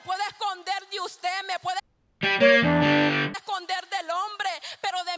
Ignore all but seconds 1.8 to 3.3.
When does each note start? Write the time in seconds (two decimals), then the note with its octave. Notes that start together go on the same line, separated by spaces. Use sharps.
2.23 G3 G4
2.40 A#3 C#5
2.62 E2 D4
2.82 D3 G3